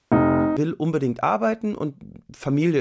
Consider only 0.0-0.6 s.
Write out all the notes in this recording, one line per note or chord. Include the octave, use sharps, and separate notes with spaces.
F1 D#4